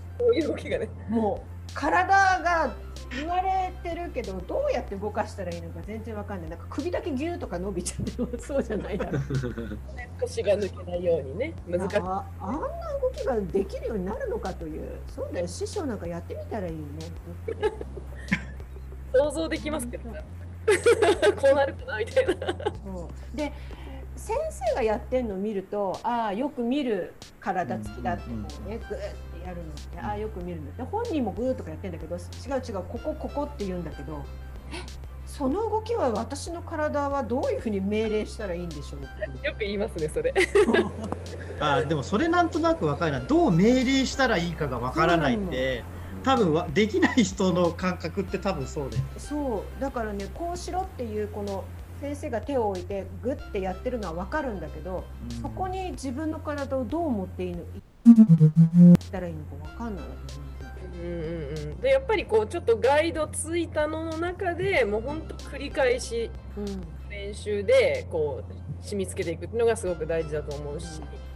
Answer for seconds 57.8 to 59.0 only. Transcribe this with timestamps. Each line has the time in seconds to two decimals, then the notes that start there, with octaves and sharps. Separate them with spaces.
58.06 A#3
58.17 A3
58.28 E3
58.39 D#3
58.56 E3
58.73 F3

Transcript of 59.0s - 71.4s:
たらいいのか分かんないわけね。うんうんうん、でやっぱりこうちょっとガイドついたのの中でもうほんと繰り返し練習でこう染み付けていくっていうのがすごく大事だと思うし、